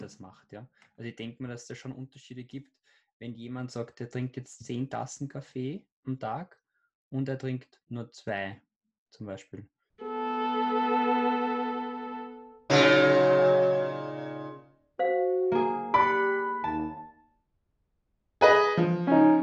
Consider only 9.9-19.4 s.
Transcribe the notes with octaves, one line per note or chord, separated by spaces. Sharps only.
B3 A4
A#2 C#3 F#3 D#4
F#4 C5 F5
A#3 G#4
G4 D5 B5 F#6 C#7
D#2 A5
G#4 B4 D#5
F3
C#4 D#4